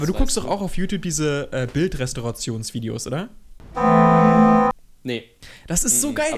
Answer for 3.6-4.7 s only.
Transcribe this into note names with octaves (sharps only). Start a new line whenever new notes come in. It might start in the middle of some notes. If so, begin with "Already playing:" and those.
E3 A3 B3 C4